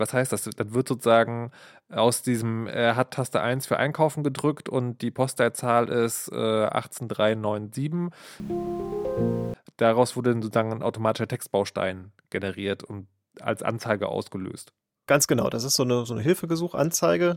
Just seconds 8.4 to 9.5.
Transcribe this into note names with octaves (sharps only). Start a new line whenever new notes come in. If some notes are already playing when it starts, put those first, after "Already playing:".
Already playing: C#3 F3 G#3
F4
F4
G4
G#4
C5
A#2 F3 A#3 A#4